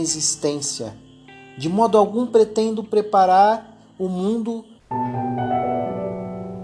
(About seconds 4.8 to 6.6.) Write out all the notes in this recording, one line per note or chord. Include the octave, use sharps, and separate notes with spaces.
B2 A5
B2 G5
B2 F#5
E5
B3 D5
F#3 D5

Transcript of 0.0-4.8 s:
existência. De modo algum pretendo preparar o mundo